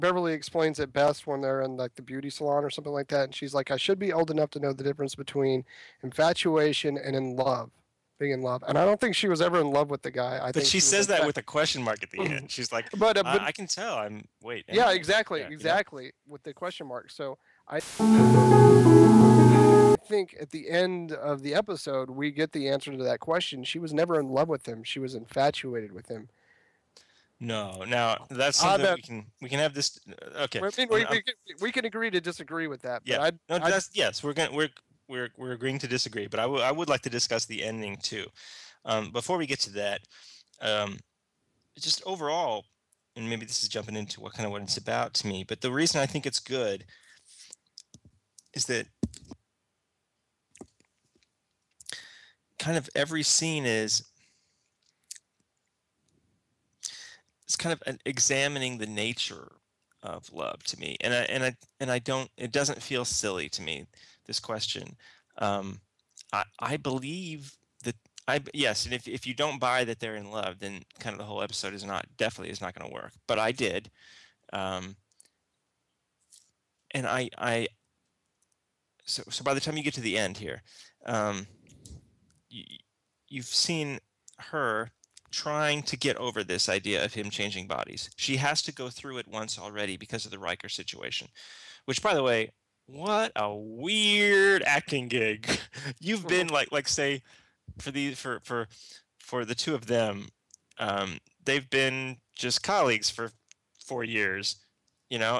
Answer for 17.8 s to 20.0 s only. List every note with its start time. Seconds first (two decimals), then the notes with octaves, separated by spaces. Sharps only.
17.99 A3
18.18 B2
18.34 B2
18.51 G#4
18.68 B2
18.85 E4
19.03 A3
19.21 B2
19.38 D#4
19.54 G#4
19.71 G#4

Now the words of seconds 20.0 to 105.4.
think at the end of the episode, we get the answer to that question. She was never in love with him; she was infatuated with him. No, now that's I something bet- we can we can have this. Okay, I mean, we, we, can, we can agree to disagree with that. But yeah, I'd, no, that's, yes, we're going we're we're we're agreeing to disagree, but I would I would like to discuss the ending too. Um, before we get to that, um, just overall, and maybe this is jumping into what kind of what it's about to me, but the reason I think it's good is that kind of every scene is it's kind of examining the nature of love to me. And I, and I and I don't it doesn't feel silly to me this question. Um, I, I believe I yes and if, if you don't buy that they're in love then kind of the whole episode is not definitely is not going to work but I did um, and I I so so by the time you get to the end here um, you, you've seen her trying to get over this idea of him changing bodies. She has to go through it once already because of the Riker situation. Which, by the way, what a weird acting gig. You've been like, like say, for the for for for the two of them, um, they've been just colleagues for four years. You know,